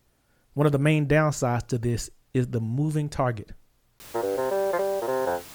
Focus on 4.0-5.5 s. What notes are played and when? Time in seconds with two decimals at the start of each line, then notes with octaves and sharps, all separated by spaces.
4.15 A#2
4.23 G2
4.37 C3
4.51 G3
4.73 F3
4.79 G3
5.01 A#2
5.07 C3
5.26 F2